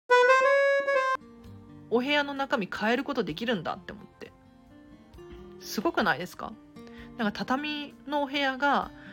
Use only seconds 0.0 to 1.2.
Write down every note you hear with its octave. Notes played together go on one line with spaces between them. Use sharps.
B4
C5
C#5
C#5
C5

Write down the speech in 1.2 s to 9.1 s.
お部屋の中身変えることできるんだって思って。すごくないですか？なんか畳のお部屋が